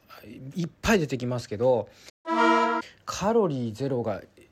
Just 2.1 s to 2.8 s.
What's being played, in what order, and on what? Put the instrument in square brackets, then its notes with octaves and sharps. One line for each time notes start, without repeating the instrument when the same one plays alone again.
[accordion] E4
A#3
A#4